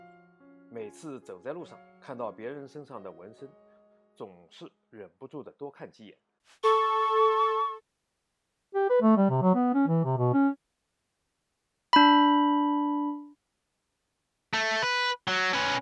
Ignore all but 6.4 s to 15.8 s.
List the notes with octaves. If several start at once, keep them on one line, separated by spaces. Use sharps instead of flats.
A4 C#6
G4
B4
A3
G3
C3
F#3
B3
C#4
E3
C3
B2
C#4
D4 B5
A3
B4
F#3
C#4 B4